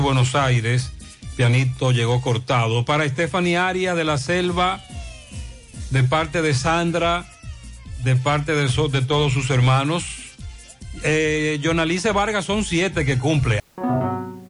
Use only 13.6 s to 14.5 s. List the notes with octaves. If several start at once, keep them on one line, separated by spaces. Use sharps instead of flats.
F#3
B3
C3
G#2
F#3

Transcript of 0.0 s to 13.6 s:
Buenos Aires. Pianito llegó cortado. Para Stephanie Arias de la Selva, de parte de Sandra, de parte de, de todos sus hermanos. Eh, Jonalice Vargas son siete que cumple.